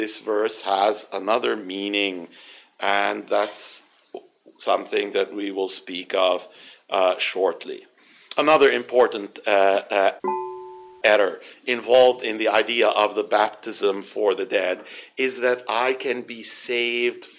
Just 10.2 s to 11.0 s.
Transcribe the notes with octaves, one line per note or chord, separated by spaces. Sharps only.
F#4 A5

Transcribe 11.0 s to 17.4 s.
error involved in the idea of the baptism for the dead is that I can be saved